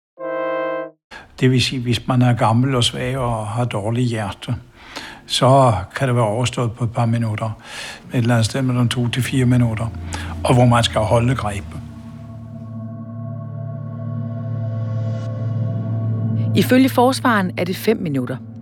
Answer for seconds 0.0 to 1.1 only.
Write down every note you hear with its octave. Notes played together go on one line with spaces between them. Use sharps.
D#3 E4 C5